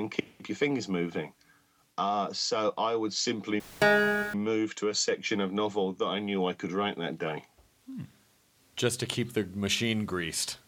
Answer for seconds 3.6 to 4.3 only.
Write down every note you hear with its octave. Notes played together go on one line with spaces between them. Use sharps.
G#3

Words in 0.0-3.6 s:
and keep your fingers moving. Uh, so I would simply